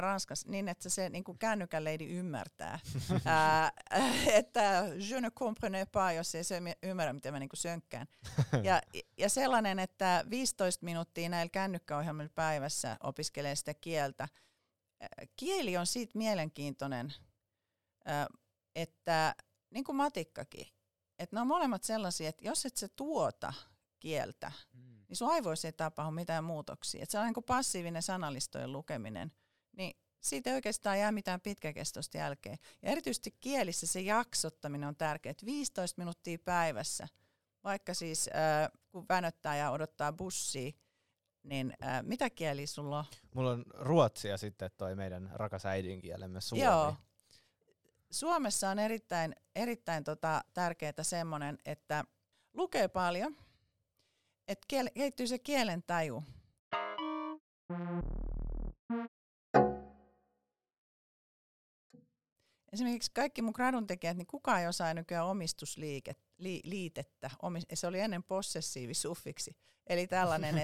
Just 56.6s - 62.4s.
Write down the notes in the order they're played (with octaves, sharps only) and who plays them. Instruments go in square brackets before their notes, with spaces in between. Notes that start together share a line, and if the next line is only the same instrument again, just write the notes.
[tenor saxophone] G#3 [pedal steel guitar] E4 C5 D5 [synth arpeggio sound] F5 A#5 D#6
[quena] D#4 [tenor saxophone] D5 [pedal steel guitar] B5 C#6
[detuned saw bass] F3
D#1
A#3
[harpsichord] C#2 F#3 G#3 B3 F4 F#4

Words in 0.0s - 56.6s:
ranskas, niin että se niin kuin kännykän leidi ymmärtää. Ää, että je ne comprenais pas, jos ei se ymmärrä, miten mä niin kuin sönkkään. Ja, ja sellainen, että 15 minuuttia näillä kännykkäohjelmilla päivässä opiskelee sitä kieltä. Kieli on siitä mielenkiintoinen, että niin kuin matikkakin, että ne on molemmat sellaisia, että jos et se tuota– kieltä, mm. niin sun aivoissa ei tapahdu mitään muutoksia. Et se on niin kuin passiivinen sanallistojen lukeminen, niin siitä ei oikeastaan jää mitään pitkäkestoista jälkeen. Ja erityisesti kielissä se jaksottaminen on tärkeää, 15 minuuttia päivässä, vaikka siis äh, kun vänöttää ja odottaa bussia, niin äh, mitä kieli sulla on? Mulla on ruotsi ja sitten toi meidän rakas äidinkielemme suomi. Joo. Suomessa on erittäin, erittäin tota, tärkeää semmoinen, että lukee paljon– että kiel, kehittyy se kielen taju.